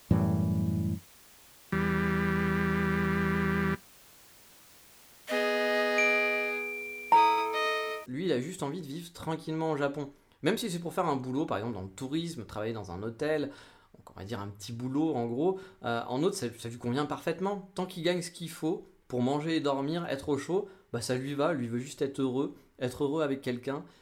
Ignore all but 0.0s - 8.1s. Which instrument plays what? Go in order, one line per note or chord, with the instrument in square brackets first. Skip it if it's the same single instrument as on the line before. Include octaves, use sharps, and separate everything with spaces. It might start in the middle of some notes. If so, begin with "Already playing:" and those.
[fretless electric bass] F#2 A2 E3 G3
[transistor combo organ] E2 G3
[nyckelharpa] B3 G#4 [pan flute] D#5
[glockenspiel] D7
[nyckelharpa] E4 D#6 [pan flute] A4 [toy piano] A#5
[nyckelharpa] D#5